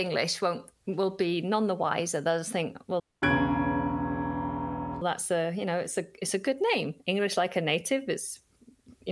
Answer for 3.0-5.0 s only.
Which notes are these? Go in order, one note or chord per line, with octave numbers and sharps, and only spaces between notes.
E1 B1 C#3 F#6 G#6 D7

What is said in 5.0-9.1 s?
that's a you know, it's a it's a good name. English like a native is you